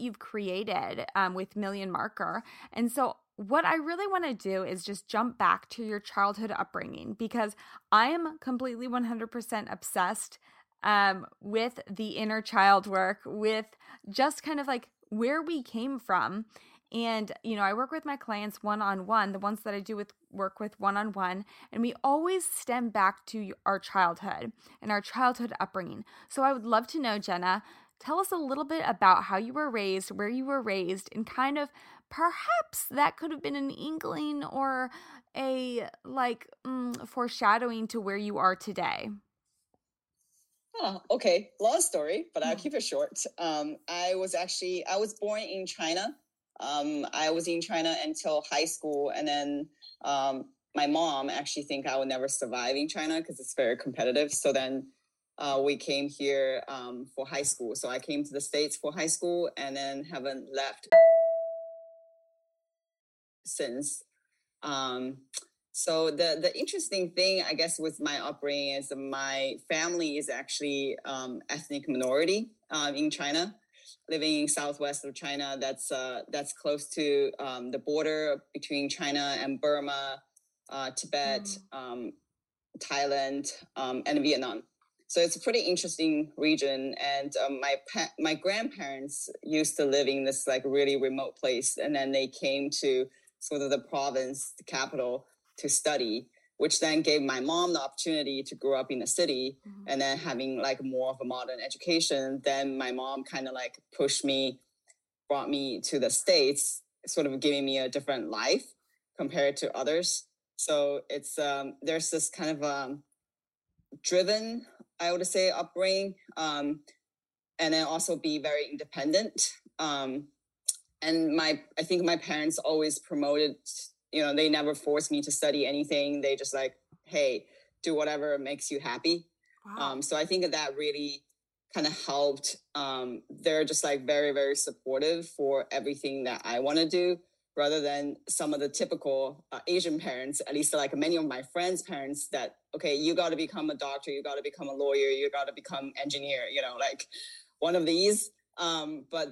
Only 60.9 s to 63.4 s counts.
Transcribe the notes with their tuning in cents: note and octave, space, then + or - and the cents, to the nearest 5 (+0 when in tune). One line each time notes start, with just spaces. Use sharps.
E5 +0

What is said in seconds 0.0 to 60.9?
you've created um, with Million Marker. And so what I really want to do is just jump back to your childhood upbringing because I am completely 100% obsessed um, with the inner child work, with just kind of like where we came from. And, you know, I work with my clients one on one, the ones that I do with work with one on one, and we always stem back to our childhood and our childhood upbringing. So I would love to know, Jenna, tell us a little bit about how you were raised, where you were raised, and kind of perhaps that could have been an inkling or a like mm, foreshadowing to where you are today. Oh, okay. Long story, but I'll keep it short. Um, I was actually I was born in China. Um, I was in China until high school, and then um, my mom actually think I would never survive in China because it's very competitive. So then uh, we came here um, for high school. So I came to the States for high school and then haven't left